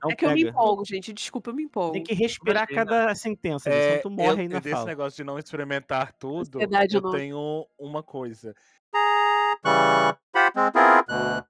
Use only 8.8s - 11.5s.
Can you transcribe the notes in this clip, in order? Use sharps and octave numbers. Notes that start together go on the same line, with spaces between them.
G#4 A#5
C#3 E3 G3 C#6 F#6
F4 G4 C5 F#5 B5
G#3 C4
B3 C4 E4 F4 G#4 A#4
D2 B2 F#6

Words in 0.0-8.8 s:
Não é que eu me pega. empolgo, gente. Desculpa, eu me empolgo. Tem que respirar Imagina. cada sentença? É, senão tu morre eu, aí na eu desse fala. negócio de não experimentar tudo, Ansiedade eu não. tenho uma coisa.